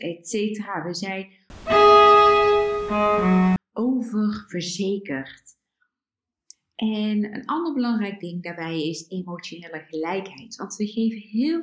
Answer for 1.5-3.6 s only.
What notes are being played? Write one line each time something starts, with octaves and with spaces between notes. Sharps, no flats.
G#4 E5
G#3
F#3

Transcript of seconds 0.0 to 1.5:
etc. We zijn